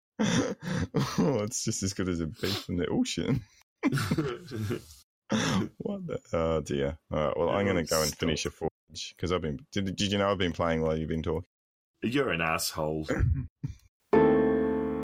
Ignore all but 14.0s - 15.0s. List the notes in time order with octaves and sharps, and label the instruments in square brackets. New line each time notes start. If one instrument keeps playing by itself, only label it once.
[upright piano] D#2 D#3 A3 C4 E4 [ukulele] A4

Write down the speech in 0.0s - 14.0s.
oh, it's just as good as a beef from the ocean. what the? Oh dear. All right. Well, I'm going to go and finish a forge because I've been. Did, did you know I've been playing while you've been talking? You're an asshole.